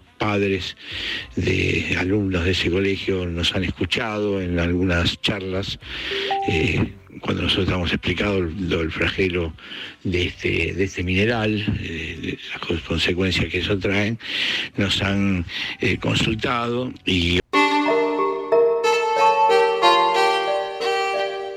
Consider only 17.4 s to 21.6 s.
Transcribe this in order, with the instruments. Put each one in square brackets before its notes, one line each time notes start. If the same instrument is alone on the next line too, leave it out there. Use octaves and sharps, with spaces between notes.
[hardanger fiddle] D4 [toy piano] G4
[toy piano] A#4 E5 A#5
G4
A#4 E5 A#5
[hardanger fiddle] A4 [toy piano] A#4
[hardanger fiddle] A4 [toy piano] C#5 F5 A5 C#6
[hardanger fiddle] G4 [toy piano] A#4
[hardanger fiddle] F4 [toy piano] C#5 F5 A5 C#6
[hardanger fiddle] G4 [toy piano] A#4
[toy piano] D5 F5
[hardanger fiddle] G4 [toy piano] A#4
[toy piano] D5 F5